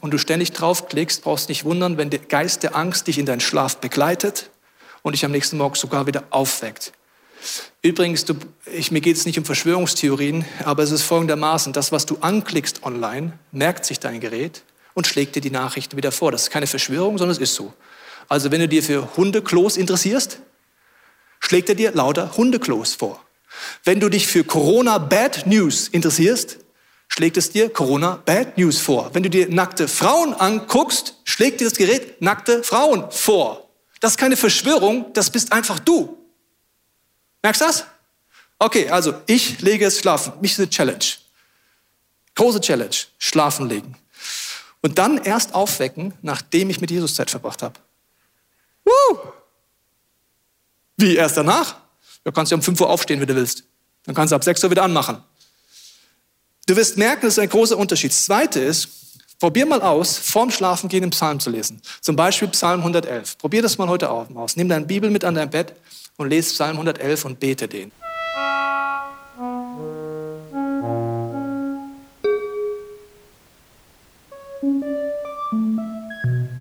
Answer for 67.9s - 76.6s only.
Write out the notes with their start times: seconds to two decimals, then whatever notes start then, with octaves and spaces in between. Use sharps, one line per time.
68.04 E5
68.36 C#4
69.35 B3
69.75 D#3
70.51 C#4
70.82 A#2
71.30 C#4
72.24 G#4
74.32 C#5
74.63 C#4
74.82 D5
75.25 D6
75.52 A3
75.78 E5
76.10 G#6
76.24 B2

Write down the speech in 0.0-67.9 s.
und du ständig draufklickst, brauchst nicht wundern, wenn der Geist der Angst dich in deinen Schlaf begleitet und dich am nächsten Morgen sogar wieder aufweckt. Übrigens, du, ich, mir geht es nicht um Verschwörungstheorien, aber es ist folgendermaßen, das, was du anklickst online, merkt sich dein Gerät und schlägt dir die Nachrichten wieder vor. Das ist keine Verschwörung, sondern es ist so. Also wenn du dir für Hundeklos interessierst, schlägt er dir lauter Hundeklos vor. Wenn du dich für Corona Bad News interessierst, schlägt es dir Corona Bad News vor. Wenn du dir nackte Frauen anguckst, schlägt dir das Gerät nackte Frauen vor. Das ist keine Verschwörung, das bist einfach du. Merkst du das? Okay, also ich lege es schlafen. Mich ist eine Challenge. Große Challenge. Schlafen legen. Und dann erst aufwecken, nachdem ich mit Jesus Zeit verbracht habe. Woo! Wie erst danach? Du kannst ja um 5 Uhr aufstehen, wenn du willst. Dann kannst du ab 6 Uhr wieder anmachen. Du wirst merken, das ist ein großer Unterschied. Das Zweite ist, probier mal aus, vorm Schlafen gehen im Psalm zu lesen. Zum Beispiel Psalm 111. Probier das mal heute aus. Nimm deine Bibel mit an dein Bett und lese Psalm 111 und bete den.